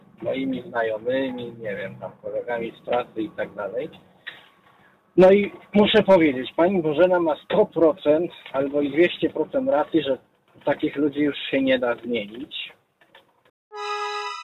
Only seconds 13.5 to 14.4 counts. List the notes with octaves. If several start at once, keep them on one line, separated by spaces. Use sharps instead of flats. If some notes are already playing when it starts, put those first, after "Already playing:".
G#4 B5 D#6 E6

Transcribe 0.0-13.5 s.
moimi znajomymi, nie wiem, tam kolegami z pracy i tak dalej. No i muszę powiedzieć, Pani Bożena ma 100% albo i 200% racji, że takich ludzi już się nie da zmienić.